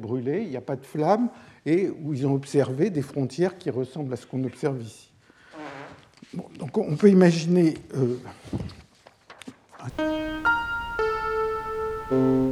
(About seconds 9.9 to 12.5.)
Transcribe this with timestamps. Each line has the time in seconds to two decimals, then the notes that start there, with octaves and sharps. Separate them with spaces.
9.98 D#4
10.45 A#5 F6
10.99 A4
12.11 C3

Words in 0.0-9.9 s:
brûler, il n'y a pas de flamme, et où ils ont observé des frontières qui ressemblent à ce qu'on observe ici. donc on peut imaginer euh, un